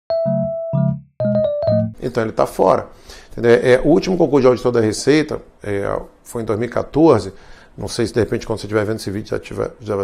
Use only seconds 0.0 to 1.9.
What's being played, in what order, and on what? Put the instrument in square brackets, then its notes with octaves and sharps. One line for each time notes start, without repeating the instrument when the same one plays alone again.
[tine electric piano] E5
C#3 F#3 A3
C#3 F3 G#3
B2 G#3 D#5
D#5
D5
E5
A2 F3 A3 D#5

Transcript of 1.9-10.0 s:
Então, ele está fora. É, o último concurso de auditor da Receita é, foi em 2014 não sei se de repente quando você estiver vendo esse vídeo já, tiver, já vai